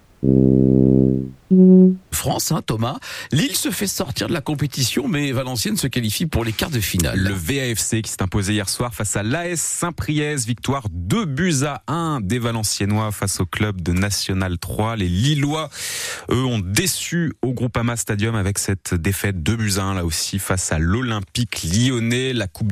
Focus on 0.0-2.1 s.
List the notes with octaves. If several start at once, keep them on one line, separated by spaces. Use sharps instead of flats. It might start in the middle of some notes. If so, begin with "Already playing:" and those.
C2
F#3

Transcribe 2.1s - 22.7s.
France, hein, Thomas. Lille se fait sortir de la compétition, mais Valenciennes se qualifie pour les quarts de finale. Le VAFC qui s'est imposé hier soir face à l'AS Saint-Priest, victoire 2 buts à 1 des Valenciennois face au club de National 3. Les Lillois, eux, ont déçu au Groupama Stadium avec cette défaite 2 buts à 1 là aussi face à l'Olympique lyonnais. La Coupe